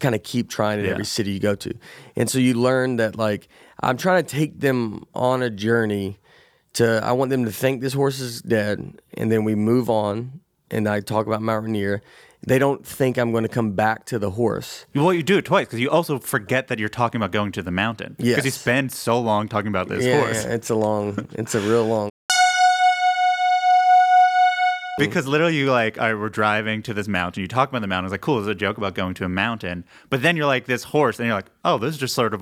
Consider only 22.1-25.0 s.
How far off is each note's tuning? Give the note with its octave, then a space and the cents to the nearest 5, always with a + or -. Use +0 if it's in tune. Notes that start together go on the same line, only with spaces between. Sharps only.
F#5 -15